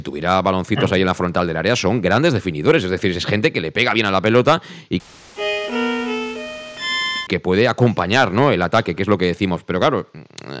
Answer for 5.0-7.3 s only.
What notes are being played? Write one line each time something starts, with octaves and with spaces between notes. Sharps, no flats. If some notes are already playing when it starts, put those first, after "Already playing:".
G#4 D#5
B3 A#4
A4
D#5
C6 A6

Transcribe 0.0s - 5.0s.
tuviera baloncitos ahí en la frontal del área, son grandes definidores. Es decir, es gente que le pega bien a la pelota y